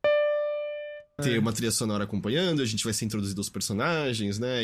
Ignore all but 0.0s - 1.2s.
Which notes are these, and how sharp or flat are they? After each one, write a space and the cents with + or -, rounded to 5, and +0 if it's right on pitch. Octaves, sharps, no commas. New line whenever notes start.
D5 +10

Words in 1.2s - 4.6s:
ter uma trilha sonora acompanhando, a gente vai ser introduzido aos personagens, né?